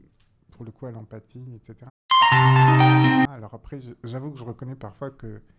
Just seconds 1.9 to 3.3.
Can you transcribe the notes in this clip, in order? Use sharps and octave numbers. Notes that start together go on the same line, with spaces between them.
C6
A#5
C3 A5
A5
D#4
G5
C4